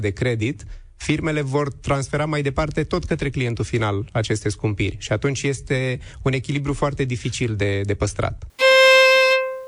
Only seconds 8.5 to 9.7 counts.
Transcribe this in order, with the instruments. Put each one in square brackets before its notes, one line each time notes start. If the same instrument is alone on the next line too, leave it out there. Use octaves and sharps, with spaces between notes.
[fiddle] C5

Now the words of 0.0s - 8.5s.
de credit, firmele vor transfera mai departe tot către clientul final aceste scumpiri. Și atunci este un echilibru foarte dificil de, de păstrat.